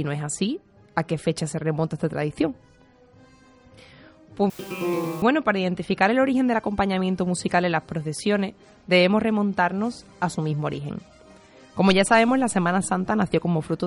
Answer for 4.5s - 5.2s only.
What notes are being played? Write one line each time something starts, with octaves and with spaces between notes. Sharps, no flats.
G3
F#3
F3
E3
D#3